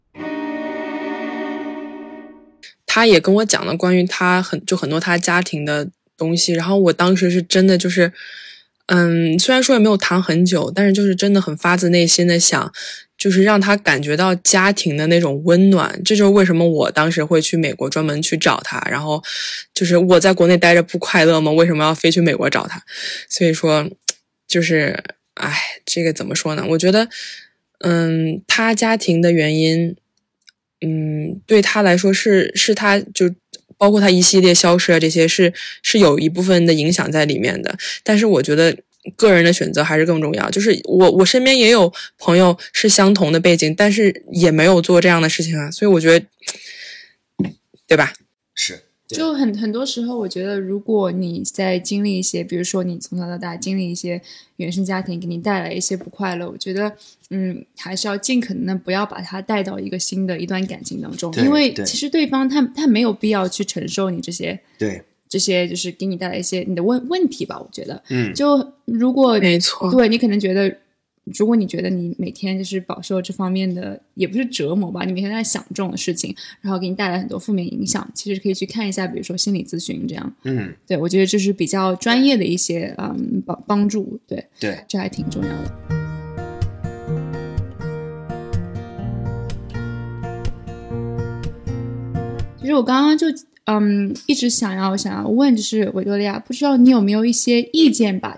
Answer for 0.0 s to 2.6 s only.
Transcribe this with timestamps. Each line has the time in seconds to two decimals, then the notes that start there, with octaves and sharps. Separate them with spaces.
0.16 A#3 D4 D#4 F#4 G4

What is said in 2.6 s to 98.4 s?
他也跟我讲了关于他很就很多他家庭的东西，然后我当时是真的就是，嗯，虽然说也没有谈很久，但是就是真的很发自内心的想，就是让他感觉到家庭的那种温暖。这就是为什么我当时会去美国专门去找他，然后就是我在国内待着不快乐吗？为什么要飞去美国找他？所以说，就是，哎，这个怎么说呢？我觉得，嗯，他家庭的原因，嗯，对他来说是是他就包括他一系列消失啊这些是是有一部分的影响在里面的。但是我觉得个人的选择还是更重要。就是我我身边也有朋友是相同的背景，但是也没有做这样的事情啊。所以我觉得，对吧？是，就很很多时候，我觉得如果你在经历一些，比如说你从小到大经历一些原生家庭给你带来一些不快乐，我觉得，嗯，还是要尽可能的不要把它带到一个新的一段感情当中，因为其实对方他他没有必要去承受你这些对，这些，就是给你带来一些你的问问题吧。我觉得，嗯，就如果没错，对你可能觉得，如果你觉得你每天就是饱受这方面的，也不是折磨吧，你每天在想这种事情，然后给你带来很多负面影响，其实可以去看一下，比如说心理咨询这样。嗯，对我觉得这是比较专业的一些嗯帮帮助，对，对，这还挺重要的。其实我刚刚就嗯一直想要想要问，就是维多利亚，不知道你有没有一些意见吧？